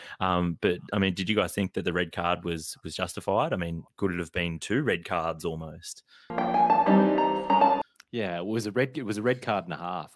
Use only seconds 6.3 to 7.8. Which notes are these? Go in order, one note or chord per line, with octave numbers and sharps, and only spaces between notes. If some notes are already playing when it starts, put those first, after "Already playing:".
Already playing: F3 A#3
G5
G#5
A5
E3 G3 C4 D#4
A#5
G#3 C#4 A#5
A5